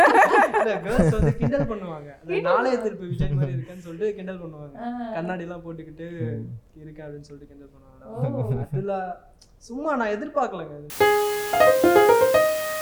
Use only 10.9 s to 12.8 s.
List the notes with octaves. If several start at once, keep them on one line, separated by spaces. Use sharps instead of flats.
G#4
F5
D#5
C5
F4
G#4
A#4
C5
D#5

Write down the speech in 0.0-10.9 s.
இல்ல கேர்ள்ஸ் வந்து கிண்டல் பண்ணுவாங்க. நாளைய திருப்பி விஜய் மாதிரி இருக்கேன்னு சொல்லிட்டு கிண்டல் பண்ணுவாங்க. கண்ணாடி எல்லாம் போட்டுக்கிட்டு இருக்கேன் அப்படின்னு சொல்லிட்டு கிண்டல் பண்ணுவாங்க அதுல சும்மா நான் எதிர்பார்க்கலங்க.